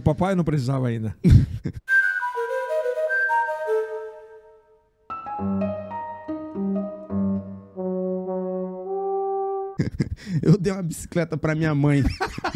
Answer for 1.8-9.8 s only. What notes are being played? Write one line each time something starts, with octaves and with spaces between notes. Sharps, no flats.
G6
F#6
B5
A#4
C5
D#5
B4
D#5
G6
A#5
D#5
A4
E6
G#5
G2
D#5
A#5
D#4
G3
D#5
G2
F#3
F#3
G4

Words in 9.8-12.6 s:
Eu dei uma bicicleta pra minha mãe